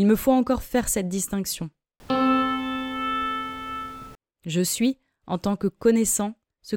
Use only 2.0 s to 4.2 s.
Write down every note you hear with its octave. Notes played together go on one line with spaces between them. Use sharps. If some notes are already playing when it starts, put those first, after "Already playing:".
C4 A4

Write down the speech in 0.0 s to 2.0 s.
me faut encore faire cette distinction.